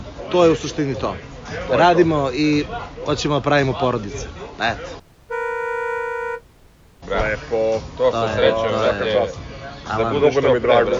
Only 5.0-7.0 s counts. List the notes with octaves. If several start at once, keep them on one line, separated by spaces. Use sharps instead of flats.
A#4 B4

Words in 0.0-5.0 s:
to je u suštini to. Radimo i hoćemo da pravimo porodice. Eto.